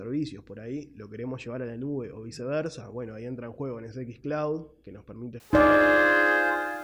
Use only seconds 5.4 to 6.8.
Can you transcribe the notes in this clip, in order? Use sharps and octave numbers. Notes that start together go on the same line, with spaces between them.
D#4 F4 G#4 C5 D5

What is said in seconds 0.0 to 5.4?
servicios por ahí, lo queremos llevar a la nube o viceversa. Bueno, ahí entra en juego NSX Cloud, que nos permite